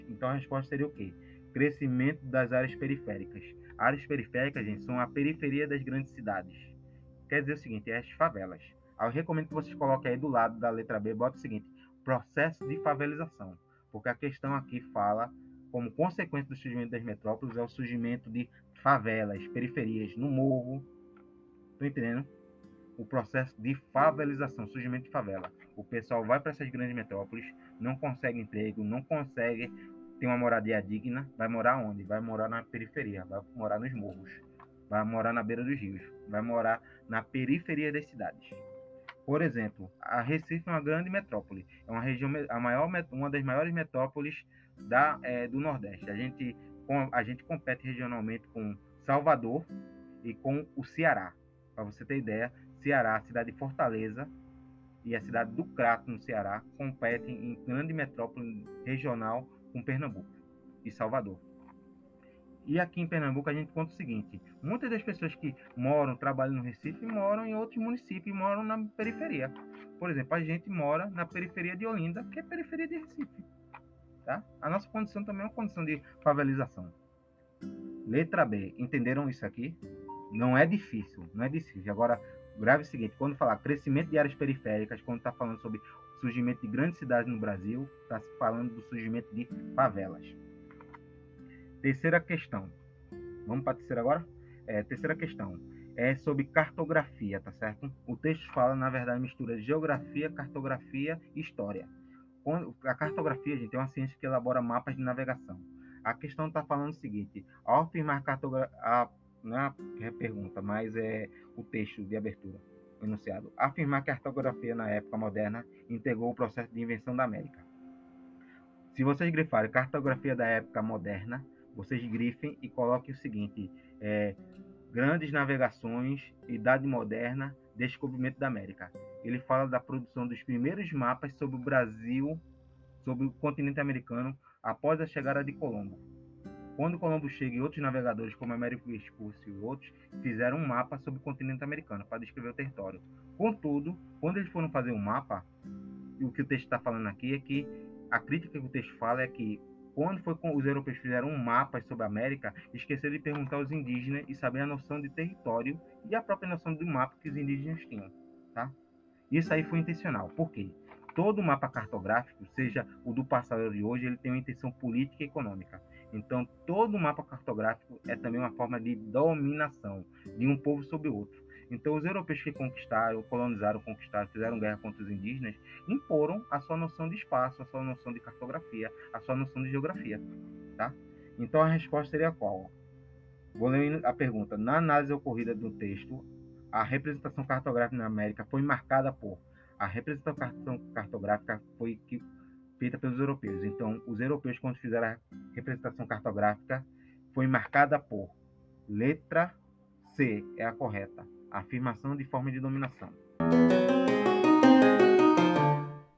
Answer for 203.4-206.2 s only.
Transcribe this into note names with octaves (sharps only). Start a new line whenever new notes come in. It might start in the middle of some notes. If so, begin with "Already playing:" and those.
Already playing: E2
B3
F#3
C4
G#3
F#4
D#4
C4
G#3
F#4
D#4
F3
D3